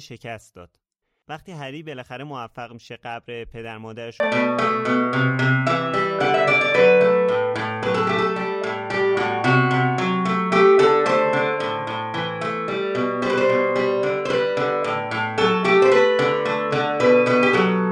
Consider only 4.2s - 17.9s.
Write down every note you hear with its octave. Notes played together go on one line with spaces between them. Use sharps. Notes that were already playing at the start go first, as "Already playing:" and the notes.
Already playing: A3 D5
B2
A3
B2
C3
C3
E3 E5
G3
D3 F#5
E5
D3 D5
D5
F#3 B4
A3
A2
A2
F#3 B4
A4
A3 G4
A4
G3
A2
G3 G4
A2 F#4
C3 F#4
C3
F#3
A3
A3 G4
D3 A4
A3 C5
D3
A2
A2
E3
A3
G3
B2
G3 C5
B4
C5
B2
G3
D3
C5
G3 B4
D3
A2
A2
F#3 A4
A3 G4
C5
A3 B4
D3
A3
D3
B2 B4
B2 B4
G4
F#3 A4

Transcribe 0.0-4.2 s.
شکست داد. وقتی هری بالاخره موفق میشه قبر پدر مادرش